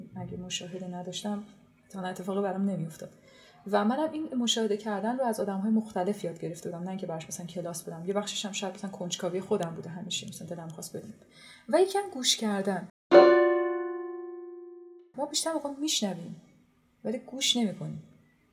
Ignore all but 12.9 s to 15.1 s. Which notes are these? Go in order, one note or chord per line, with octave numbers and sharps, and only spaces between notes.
F4 F#4 D5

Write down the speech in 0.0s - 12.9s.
اگه مشاهده نداشتم تا اتفاقی برام نمیافتاد. و منم این مشاهده کردن رو از آدم های مختلف یاد گرفته بودم نه اینکه براش مثلا کلاس بدم. یه بخشش هم شاید مثلا کنجکاوی خودم بوده همیشه مثلا دلم خواست بدیم و یکم گوش کردن.